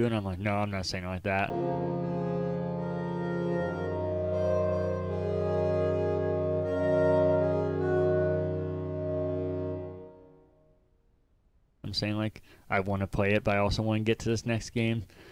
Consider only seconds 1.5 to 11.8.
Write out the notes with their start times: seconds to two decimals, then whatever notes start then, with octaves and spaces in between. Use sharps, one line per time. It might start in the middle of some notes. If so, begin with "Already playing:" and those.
Already playing: F2 C#3 F3 A#3
2.01 G#4
2.78 A#4
3.55 F#2 D#3
4.32 C5
4.71 C5
5.09 G#4
6.63 F#2 D#3 A#4
7.41 G#4
7.79 F#4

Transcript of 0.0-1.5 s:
do it. I'm like, no, I'm not saying it like that.